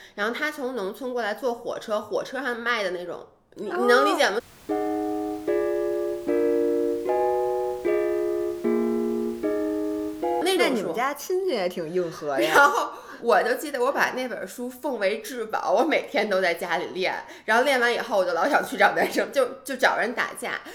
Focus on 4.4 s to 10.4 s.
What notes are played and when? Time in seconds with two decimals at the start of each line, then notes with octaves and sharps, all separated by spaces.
4.69 D#4 G#4 D#5 F#5
5.48 F4 G#4 D5
6.27 D4 F4 A#4 D5
7.06 F#4 B4 D#5 G#5
7.85 F4 G#4 D#5
8.64 A#3 F4 G#4
9.43 D#4 G#4 D#5
10.22 F4 B4 F5 G#5